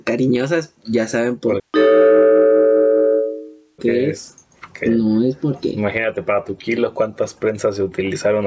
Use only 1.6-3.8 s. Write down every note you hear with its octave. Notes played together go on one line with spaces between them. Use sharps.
D#4 G4 A4 C#5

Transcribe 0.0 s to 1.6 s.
cariñosas, ya saben por